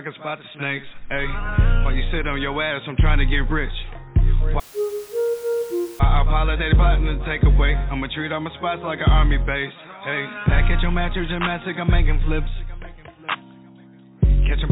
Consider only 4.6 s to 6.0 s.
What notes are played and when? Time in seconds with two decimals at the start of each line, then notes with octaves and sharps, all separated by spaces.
4.75 G#4
5.13 A#4
5.42 A#4
5.71 F4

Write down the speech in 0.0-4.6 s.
can spot the snakes. Hey, while you sit on your ass I'm trying to get rich. While